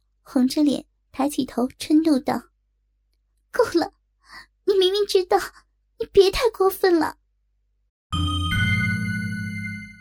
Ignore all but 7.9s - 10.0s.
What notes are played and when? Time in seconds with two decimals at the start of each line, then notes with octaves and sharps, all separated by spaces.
8.12 F2 E3 D4 D#6 G7
8.51 G#1 G2 A#2 F3 G#3 F#6 C7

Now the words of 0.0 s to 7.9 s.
红着脸抬起头，嗔怒道。够了！你明明知道，你别太过分了。